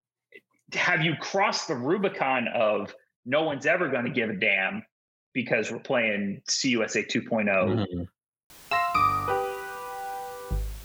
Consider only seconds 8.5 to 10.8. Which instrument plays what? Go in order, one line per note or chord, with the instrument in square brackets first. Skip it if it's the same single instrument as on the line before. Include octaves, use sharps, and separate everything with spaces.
[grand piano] F5 C6 A#6 [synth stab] E6
[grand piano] G1 [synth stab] D6 D#6 D7
[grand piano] G4 B4
[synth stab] G#1